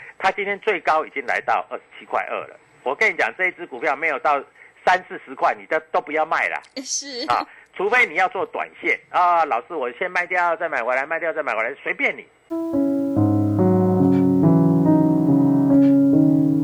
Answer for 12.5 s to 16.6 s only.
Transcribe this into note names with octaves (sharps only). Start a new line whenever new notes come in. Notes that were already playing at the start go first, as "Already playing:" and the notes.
Already playing: E4
C#4
G#2
F#3
C#3
E3
D#4
C#3
C#4
D#3